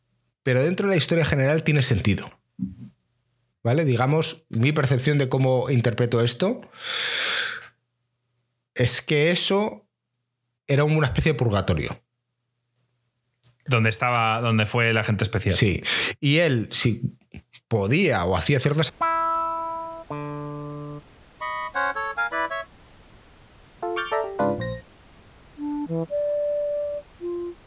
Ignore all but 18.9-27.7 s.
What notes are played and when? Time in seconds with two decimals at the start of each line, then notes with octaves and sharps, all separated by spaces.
19.01 E4
20.10 D3
21.41 D#5 B5 C#6
21.75 C#4 C5 C#5 F#5
21.95 A4 C#5
22.17 A#4 F5 G#5
22.32 E4 B4 D5 B5
22.50 C#5 E5
23.83 F4 A4
23.96 C#6 D6 F6 G6 A6
24.12 A4 D5 E5 A#5
24.24 G4
24.39 G#2 C#3 D4 F4 B4
24.59 A#1 C5 A#6
25.58 D4
25.88 E3
26.10 D5
27.21 F4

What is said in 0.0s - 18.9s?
pero dentro de la historia general tiene sentido. ¿Vale? Digamos, mi percepción de cómo interpreto esto es que eso era una especie de purgatorio. Donde estaba, donde fue el agente especial. Sí. Y él, si podía o hacía ciertas